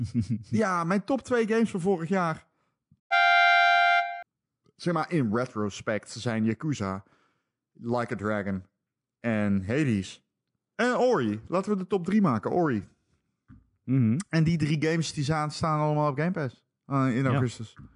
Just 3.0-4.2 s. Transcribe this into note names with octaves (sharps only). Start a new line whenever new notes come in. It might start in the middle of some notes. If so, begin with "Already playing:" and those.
F5 G5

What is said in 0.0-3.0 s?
ja, mijn top twee games van vorig jaar.